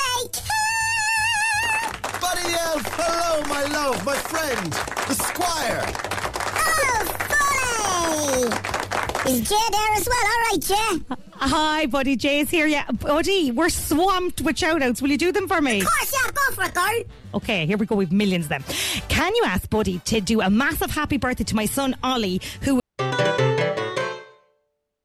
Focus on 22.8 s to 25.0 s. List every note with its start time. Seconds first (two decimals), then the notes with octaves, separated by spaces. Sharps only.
22.99 C3 G4
23.12 B4
23.19 E3 G3
23.25 B4
23.38 C3 A4
23.58 E3 G3
23.77 A2 F#4
23.97 F#3 A3 C5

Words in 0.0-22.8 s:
Hello, my love, my friend, the Squire. Oh, funny! Is Jay there as well? All right, Jay. Hi, buddy. Jay's here. Yeah, buddy, we're swamped with shout outs. Will you do them for me? Of course, yeah, girl. Okay, here we go. We've millions of them. Can you ask Buddy to do a massive happy birthday to my son Ollie, who